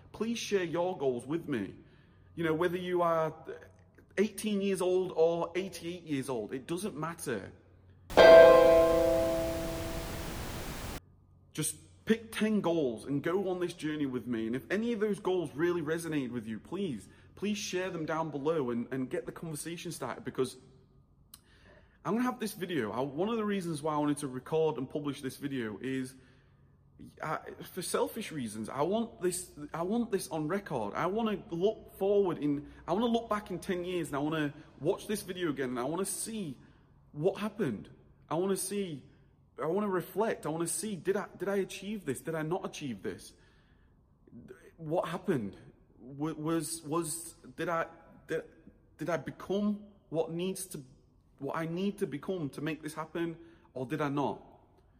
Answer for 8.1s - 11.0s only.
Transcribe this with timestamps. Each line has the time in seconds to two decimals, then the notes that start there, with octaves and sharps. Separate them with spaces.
8.17 E3 C5 E5